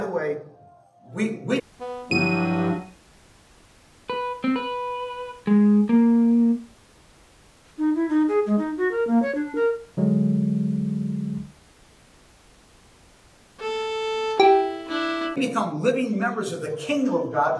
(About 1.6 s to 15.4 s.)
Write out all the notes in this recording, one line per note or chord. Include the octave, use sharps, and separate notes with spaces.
B3
G1 G2 F3 F#3 E4 D#7
B4
C4
B4
G#3
A#3
D#4
E4
D#4
G#4
G#3
D#4
F#4
A#4
A#3
C#5
D4
A#4
D3 F#3 G#3
A4
E4 G4
D4 E4